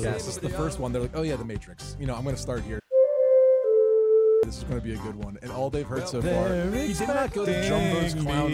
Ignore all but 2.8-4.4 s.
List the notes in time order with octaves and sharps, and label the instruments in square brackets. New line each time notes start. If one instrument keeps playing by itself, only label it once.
[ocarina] C5
D5
C5
A4